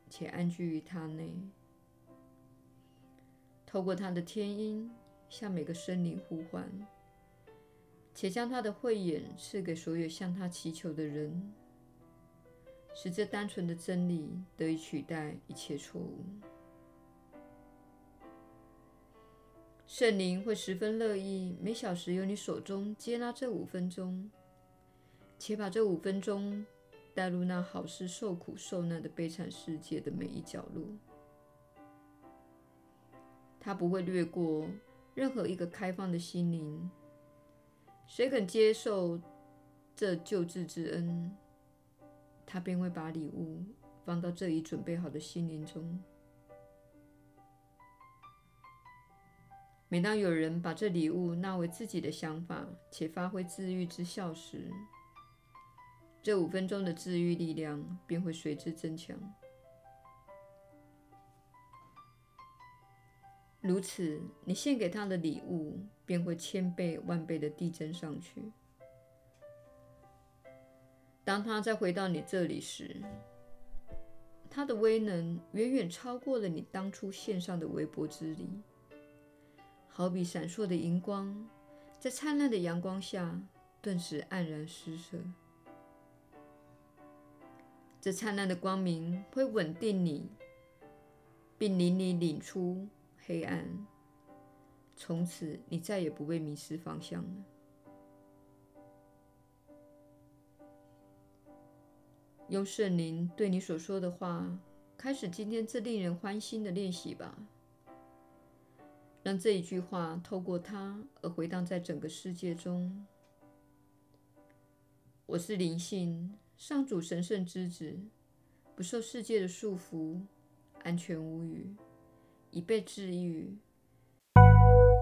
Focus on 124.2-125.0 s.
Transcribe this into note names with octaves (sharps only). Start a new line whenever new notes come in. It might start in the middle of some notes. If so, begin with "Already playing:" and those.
G#1 B4 F#5